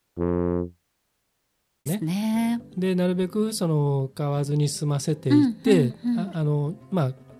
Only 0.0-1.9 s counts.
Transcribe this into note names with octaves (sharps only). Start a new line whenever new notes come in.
F2